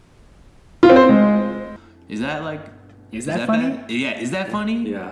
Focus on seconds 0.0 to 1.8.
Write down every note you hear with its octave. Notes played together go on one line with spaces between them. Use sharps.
F4
C4
C5
C4
G#3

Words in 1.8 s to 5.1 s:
is that like Is that funny? bad? Yeah, is that funny? Yeah.